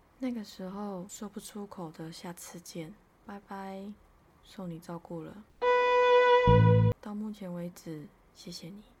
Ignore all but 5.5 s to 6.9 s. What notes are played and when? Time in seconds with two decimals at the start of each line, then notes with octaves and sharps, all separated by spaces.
5.63 B4
6.47 A1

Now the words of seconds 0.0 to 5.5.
那个时候说不出口的下次见，拜拜，受你照顾了。